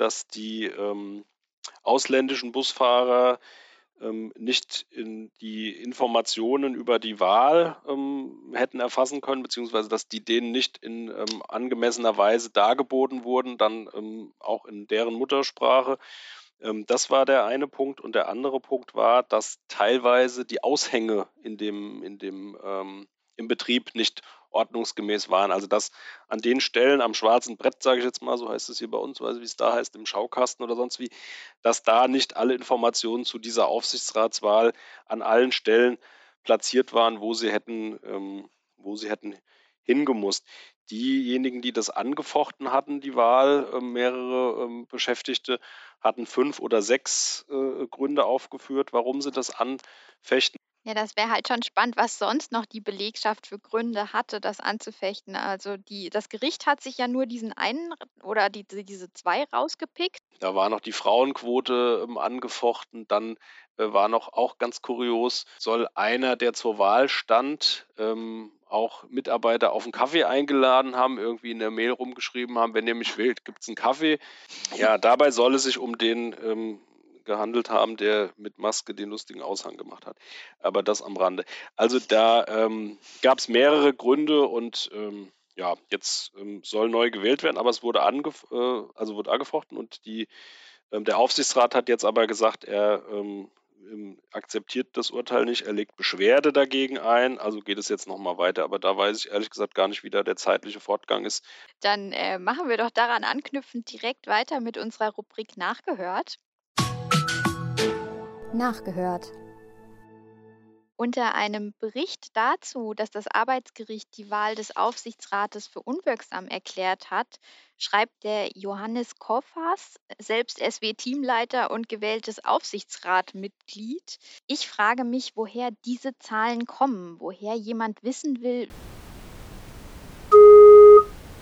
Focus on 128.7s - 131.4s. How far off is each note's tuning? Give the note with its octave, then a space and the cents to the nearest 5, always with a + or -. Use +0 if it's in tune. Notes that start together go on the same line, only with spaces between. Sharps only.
G#4 +5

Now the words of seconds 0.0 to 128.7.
dass die ähm, ausländischen Busfahrer ähm, nicht in die Informationen über die Wahl ähm, hätten erfassen können, beziehungsweise dass die denen nicht in ähm, angemessener Weise dargeboten wurden, dann ähm, auch in deren Muttersprache. Ähm, das war der eine Punkt. Und der andere Punkt war, dass teilweise die Aushänge in dem, in dem ähm, im Betrieb nicht ordnungsgemäß waren. Also dass an den Stellen am schwarzen Brett, sage ich jetzt mal, so heißt es hier bei uns, weiß ich, wie es da heißt, im Schaukasten oder sonst wie, dass da nicht alle Informationen zu dieser Aufsichtsratswahl an allen Stellen platziert waren, wo sie hätten, ähm, wo sie hätten hingemusst. Diejenigen, die das angefochten hatten, die Wahl, äh, mehrere ähm, Beschäftigte, hatten fünf oder sechs äh, Gründe aufgeführt, warum sie das anfechten. Ja, das wäre halt schon spannend, was sonst noch die Belegschaft für Gründe hatte, das anzufechten. Also die, das Gericht hat sich ja nur diesen einen oder die, diese zwei rausgepickt. Da war noch die Frauenquote ähm, angefochten. Dann äh, war noch auch ganz kurios, soll einer, der zur Wahl stand, ähm, auch Mitarbeiter auf einen Kaffee eingeladen haben, irgendwie in der Mail rumgeschrieben haben, wenn ihr mich wählt, gibt es einen Kaffee. Ja, dabei soll es sich um den ähm, gehandelt haben, der mit Maske den lustigen Aushang gemacht hat. Aber das am Rande. Also da ähm, gab es mehrere Gründe und ähm, ja, jetzt ähm, soll neu gewählt werden, aber es wurde, angef äh, also wurde angefochten und die, ähm, der Aufsichtsrat hat jetzt aber gesagt, er ähm, ähm, akzeptiert das Urteil nicht, er legt Beschwerde dagegen ein, also geht es jetzt nochmal weiter. Aber da weiß ich ehrlich gesagt gar nicht, wie da der zeitliche Fortgang ist. Dann äh, machen wir doch daran anknüpfend direkt weiter mit unserer Rubrik Nachgehört. Nachgehört. Unter einem Bericht dazu, dass das Arbeitsgericht die Wahl des Aufsichtsrates für unwirksam erklärt hat, schreibt der Johannes Koffers, selbst SW-Teamleiter und gewähltes Aufsichtsratmitglied. Ich frage mich, woher diese Zahlen kommen, woher jemand wissen will,